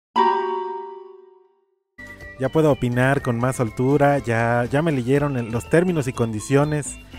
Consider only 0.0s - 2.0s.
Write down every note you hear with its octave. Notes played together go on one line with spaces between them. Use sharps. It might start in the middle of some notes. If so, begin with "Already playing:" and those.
F#4 G4 A#5 B5